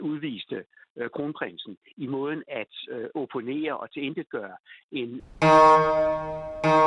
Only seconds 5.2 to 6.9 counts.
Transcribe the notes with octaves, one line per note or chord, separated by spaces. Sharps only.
D#3
D#3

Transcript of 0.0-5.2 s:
udviste øh, kronprinsen i måden at øh, opponere og tilindetgøre en